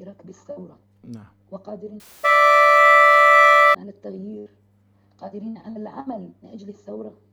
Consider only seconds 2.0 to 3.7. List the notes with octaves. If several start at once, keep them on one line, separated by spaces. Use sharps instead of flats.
D5 E5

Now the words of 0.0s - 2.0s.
ركب الثورة. نعم. وقادرين